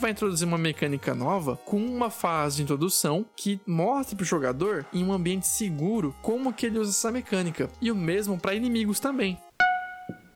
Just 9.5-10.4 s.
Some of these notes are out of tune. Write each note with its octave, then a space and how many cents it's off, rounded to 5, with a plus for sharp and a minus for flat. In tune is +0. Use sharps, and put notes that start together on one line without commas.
F#5 -20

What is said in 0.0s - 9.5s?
vai introduzir uma mecânica nova com uma fase de introdução que mostre para o jogador em um ambiente seguro como que ele usa essa mecânica. E o mesmo para inimigos também.